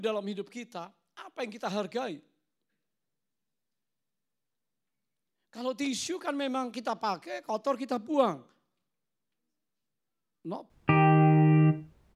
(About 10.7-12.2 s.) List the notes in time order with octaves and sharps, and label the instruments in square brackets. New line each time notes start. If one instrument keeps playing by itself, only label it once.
[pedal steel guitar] D#3 G4